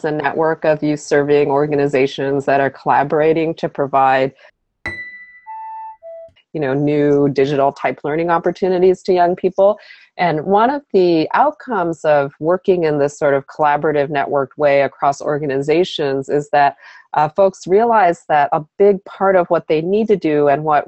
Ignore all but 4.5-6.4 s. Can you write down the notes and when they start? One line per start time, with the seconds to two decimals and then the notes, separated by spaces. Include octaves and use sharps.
4.86 B6
5.46 A5
6.02 E5